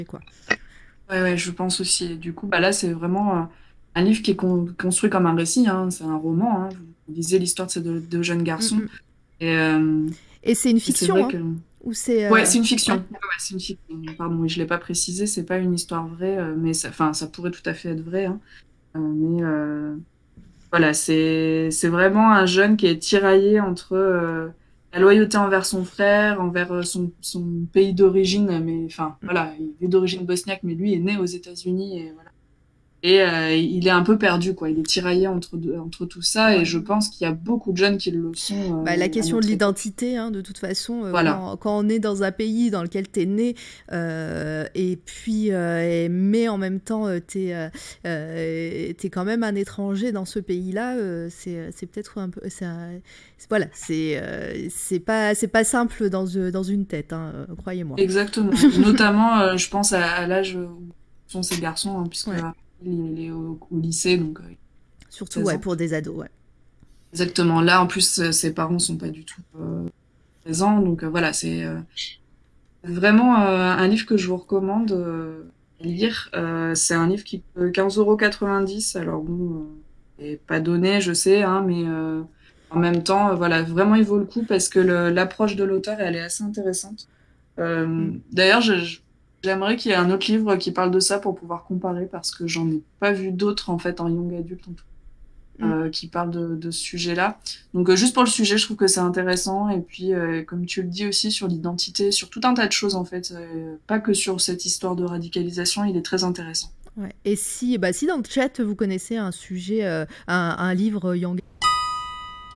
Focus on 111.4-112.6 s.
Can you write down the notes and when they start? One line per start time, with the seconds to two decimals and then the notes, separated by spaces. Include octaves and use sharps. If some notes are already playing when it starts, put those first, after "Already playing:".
111.62 B5 D#6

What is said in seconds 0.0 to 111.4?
Quoi. Ouais, ouais, je pense aussi. Du coup, bah là, c'est vraiment un livre qui est construit comme un récit. Hein. C'est un roman. Hein. Vous lisez l'histoire de ces deux, jeunes garçons. Mm, mm. Et. Euh, et c'est une fiction hein, Ou c'est euh, Ouais, c'est une fiction. Ouais. c'est une fiction. Pardon, je l'ai pas précisé, c'est pas une histoire vraie, euh, mais ça, enfin, ça pourrait tout à fait être vrai. Hein. Euh, mais voilà, c'est vraiment un jeune qui est tiraillé entre la loyauté envers son frère, envers son, son pays d'origine, mais enfin mm. voilà, il est d'origine bosniaque, mais lui est né aux États-Unis et voilà et euh, il est un peu perdu, quoi. Il est tiraillé entre, entre tout ça, et je pense qu'il y a beaucoup de jeunes qui le sont. Euh, bah, la question de l'identité, hein, de toute façon, euh, quand, quand, on est dans un pays dans lequel tu es né, et puis, et, mais en même temps, tu es, es, quand même un étranger dans ce pays-là, c'est peut-être un peu. voilà, c'est c'est pas, pas simple dans, dans une tête, hein, croyez-moi. Exactement. Notamment, je pense à, l'âge où sont ces garçons, hein, puisque il est au, lycée, donc. Euh, Surtout ouais, pour des ados, ouais. Exactement. Là, en plus, euh, ses parents sont pas du tout euh, présents, donc voilà, c'est vraiment un livre que je vous recommande de lire. c'est un livre qui coûte 15,90€. Alors bon, c'est pas donné, je sais, hein, mais en même temps, voilà, vraiment il vaut le coup parce que l'approche de l'auteur, elle est assez intéressante. Mm. D'ailleurs, je J'aimerais qu'il y ait un autre livre qui parle de ça pour pouvoir comparer parce que j'en ai pas vu d'autres en fait en young adulte en tout, mm. euh, qui parlent de, de ce sujet-là. Donc euh, juste pour le sujet, je trouve que c'est intéressant et puis euh, comme tu le dis aussi sur l'identité, sur tout un tas de choses en fait, pas que sur cette histoire de radicalisation, il est très intéressant. Et si, bah, si dans le chat vous connaissez un sujet, euh, un, livre young